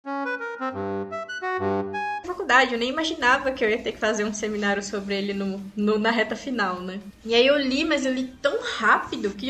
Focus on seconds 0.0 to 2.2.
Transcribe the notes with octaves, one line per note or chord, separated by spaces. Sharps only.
C#4
B4
A#4
C4
G2
E5
F#6
F#4
G2
G#5